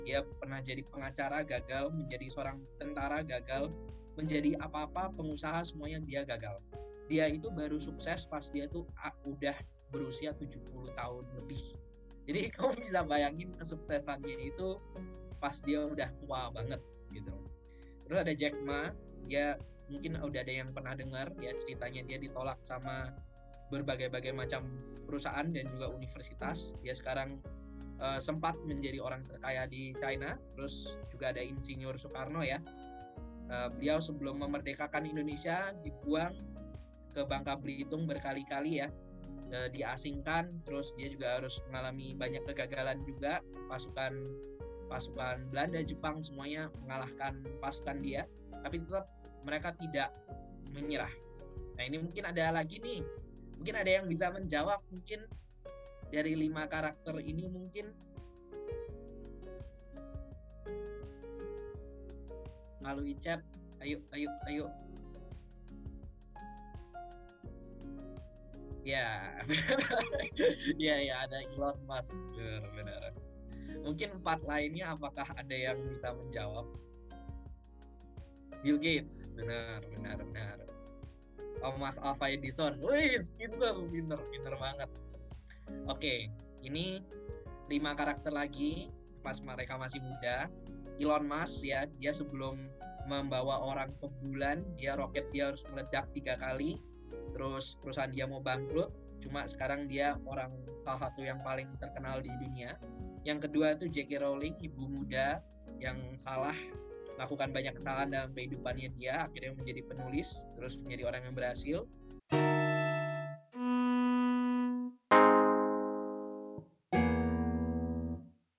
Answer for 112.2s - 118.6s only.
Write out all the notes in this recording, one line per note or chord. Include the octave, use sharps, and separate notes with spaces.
D3 D#4 F#4 A#4 E5 A5
B3
G#3 C4 D#4
E2 A#3 B3 G#4 F#5